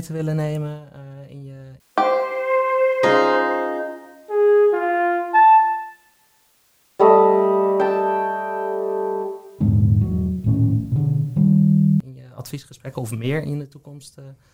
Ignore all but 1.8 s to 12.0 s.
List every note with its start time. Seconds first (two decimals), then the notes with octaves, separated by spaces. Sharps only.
1.98 G4 C5
3.03 C#4 D#4 F4 G#4
4.30 G#4
4.73 F4
5.34 A5
6.99 G3 A3 D#5
7.80 G5 A5
9.60 A#1 E2 G#2 D3
10.01 E1 F#3
10.44 A#1 D#2 A2 C#4
10.92 B2 D3
11.36 D#3 G3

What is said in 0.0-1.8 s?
te willen nemen uh, in,